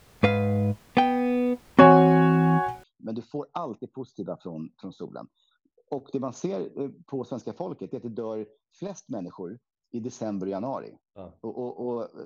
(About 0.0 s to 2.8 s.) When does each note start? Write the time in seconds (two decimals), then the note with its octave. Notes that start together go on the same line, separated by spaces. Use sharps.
0.23 G#2 B4 F5
0.97 B3 G5
1.79 E3 C4 F#4 C#5 G#5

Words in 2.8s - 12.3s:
Men du får allt det positiva från, från solen. Och det man ser eh, på svenska folket är att det dör flest människor i december och januari. Ja. Och, och, och